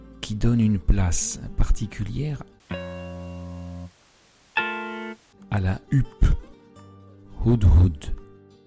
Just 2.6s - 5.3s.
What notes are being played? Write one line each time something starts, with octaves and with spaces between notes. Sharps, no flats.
F2 C#5
A3 F4 A#4 A5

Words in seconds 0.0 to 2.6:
qui donne une place particulière